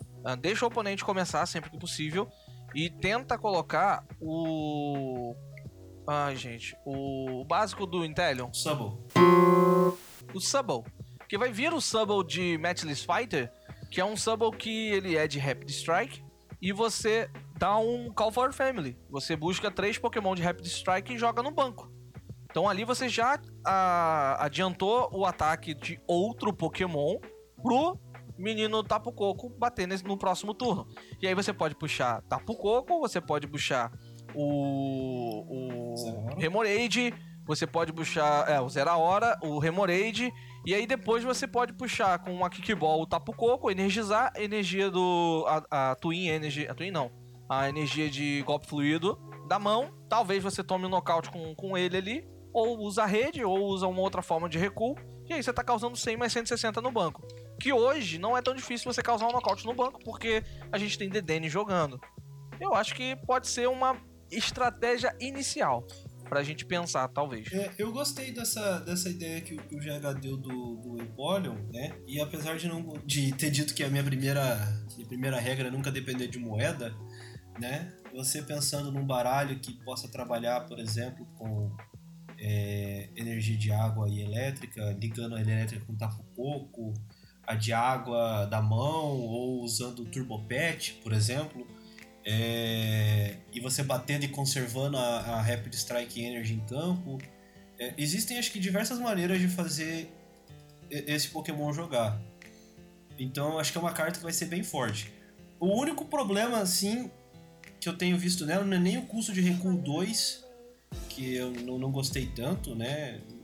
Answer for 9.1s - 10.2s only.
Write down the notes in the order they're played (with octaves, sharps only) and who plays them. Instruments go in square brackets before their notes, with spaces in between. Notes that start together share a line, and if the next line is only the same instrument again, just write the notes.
[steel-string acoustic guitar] F3 F#3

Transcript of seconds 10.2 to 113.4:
O Subble. Que vai vir o Subble de Matchless Fighter, que é um Subble que ele é de Rapid Strike. E você dá um Call for Family. Você busca três Pokémon de Rapid Strike e joga no banco. Então ali você já a, adiantou o ataque de outro Pokémon pro menino Tapu Coco bater nesse, no próximo turno. E aí você pode puxar Tapu Coco, você pode puxar o, o Remoraid, você pode puxar é, o Zero Hora, o Remoraid, e aí depois você pode puxar com uma Kickball o Tapu Coco, energizar a energia do. a, a Twin Energy. A Twin não. A energia de golpe fluido da mão. Talvez você tome um nocaute com, com ele ali. Ou usa a rede, ou usa uma outra forma de recuo. E aí você tá causando 100 mais 160 no banco. Que hoje não é tão difícil você causar um nocaute no banco, porque a gente tem DDN jogando. Eu acho que pode ser uma estratégia inicial pra gente pensar, talvez. É, eu gostei dessa, dessa ideia que, o GH deu do, do Empoleon, né? E apesar de, não, de ter dito que a minha primeira, minha primeira regra é nunca depender de moeda, né? Você pensando num baralho que possa trabalhar, por exemplo, com é, energia de água e elétrica, ligando a elétrica com tapo coco, a de água da mão, ou usando o turbopet, por exemplo, é, e você batendo e conservando a, a Rapid Strike Energy em campo. É, existem acho que diversas maneiras de fazer esse Pokémon jogar. Então acho que é uma carta que vai ser bem forte. O único problema assim que eu tenho visto nela não é nem o custo de recuo 2, que eu não, não gostei tanto, né?